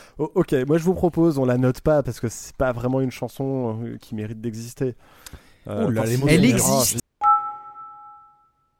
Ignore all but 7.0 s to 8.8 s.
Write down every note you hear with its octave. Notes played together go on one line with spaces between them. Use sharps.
G#5 E6